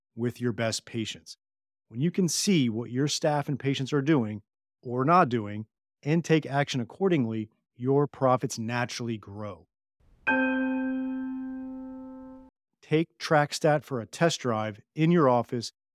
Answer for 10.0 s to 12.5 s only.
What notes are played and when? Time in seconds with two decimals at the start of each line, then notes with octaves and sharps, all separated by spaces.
10.27 C4 A5 G6 D#7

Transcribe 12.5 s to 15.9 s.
Take TrackStat for a test drive in your office